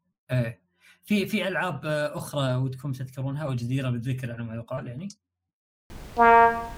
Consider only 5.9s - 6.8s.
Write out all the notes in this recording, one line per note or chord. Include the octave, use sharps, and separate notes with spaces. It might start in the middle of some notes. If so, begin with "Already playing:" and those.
A#3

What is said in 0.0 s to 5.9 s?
إيه. في في ألعاب آه، أخرى ودكم تذكرونها وجديرة بالذكر على ما يقال يعني؟